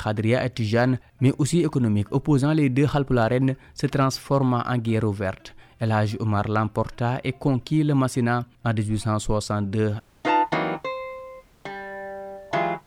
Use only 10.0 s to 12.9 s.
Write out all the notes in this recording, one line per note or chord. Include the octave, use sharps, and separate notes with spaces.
D#4 F4 B4 C5 A5 A#5
E3 F#3 G3 A#3 C4 D#4
C5
G3
E3 F#3 G#3 F4 G4